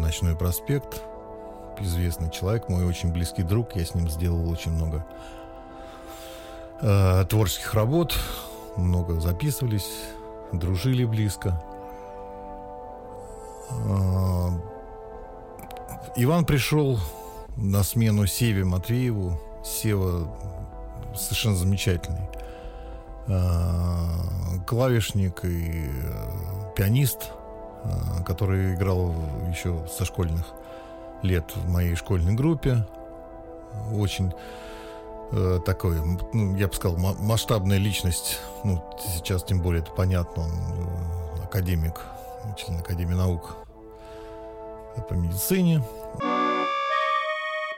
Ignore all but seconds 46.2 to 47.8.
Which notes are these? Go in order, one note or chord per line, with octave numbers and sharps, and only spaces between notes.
F#3 B3 D4 C#5 D6
D#5 C#6